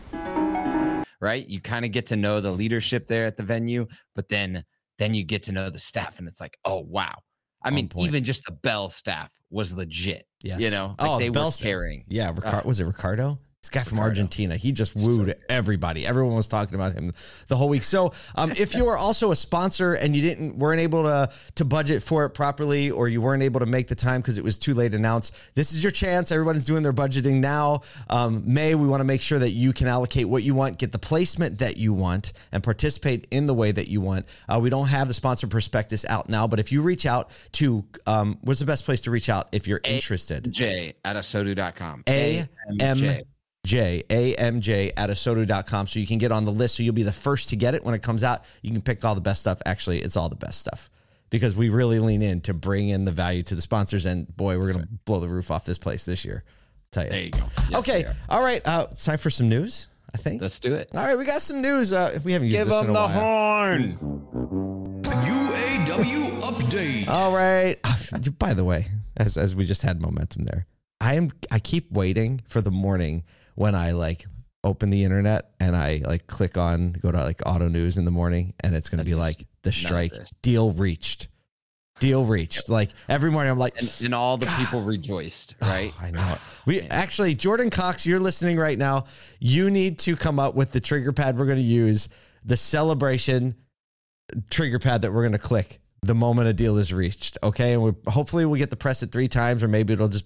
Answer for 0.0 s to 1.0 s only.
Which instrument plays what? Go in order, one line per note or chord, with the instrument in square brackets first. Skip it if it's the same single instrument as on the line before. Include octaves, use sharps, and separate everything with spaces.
[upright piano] E3
F#3
[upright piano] E3 G3 [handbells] D#4
[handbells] F#5
[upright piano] C3 E3
[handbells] D#4
[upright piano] D#3 F#3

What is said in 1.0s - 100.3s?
right? You kind of get to know the leadership there at the venue, but then then you get to know the staff, and it's like, oh wow. I mean, point. even just the Bell staff was legit. Yes. You know, like Oh, they the Bell were caring. Yeah, Ricar- was it Ricardo? This guy from Ricardo. Argentina. He just wooed everybody. Everyone was talking about him the whole week. So, um, if you are also a sponsor and you didn't weren't able to to budget for it properly, or you weren't able to make the time because it was too late to announce, this is your chance. Everybody's doing their budgeting now. Um, May we want to make sure that you can allocate what you want, get the placement that you want, and participate in the way that you want. Uh, we don't have the sponsor prospectus out now, but if you reach out to, um, what's the best place to reach out if you're interested? J at asotu.com. A M J. J A M J at asotu.com so you can get on the list so you'll be the first to get it when it comes out. You can pick all the best stuff. Actually, it's all the best stuff because we really lean in to bring in the value to the sponsors. And boy, we're going to blow the roof off this place this year. tell you. There you go. Yes, okay. All right. Uh, it's time for some news, I think. Let's do it. all right. We got some news. Uh, we haven't used Give this in a the while. horn. UAW update. All right. By the way, as as we just had momentum there, I am I keep waiting for the morning when I like open the internet and I like click on go to like auto news in the morning and it's going to be like the strike deal reached. Deal reached. Like every morning I'm like And, and all the people rejoiced, oh, right? I know. it. We actually, Jordan Cox, you're listening right now. You need to come up with the trigger pad we're going to use, the celebration trigger pad that we're going to click the moment a deal is reached. Okay, and we hopefully we'll get to press it three times, or maybe it'll just